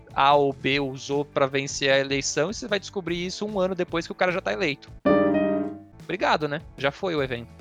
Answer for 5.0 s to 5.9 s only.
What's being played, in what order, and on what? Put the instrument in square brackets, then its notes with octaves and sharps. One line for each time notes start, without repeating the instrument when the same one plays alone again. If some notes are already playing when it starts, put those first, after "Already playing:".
[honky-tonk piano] G2 D#3 G#3 D#4 [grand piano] D5
[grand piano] D#5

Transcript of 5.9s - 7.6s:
Obrigado, né? Já foi o evento.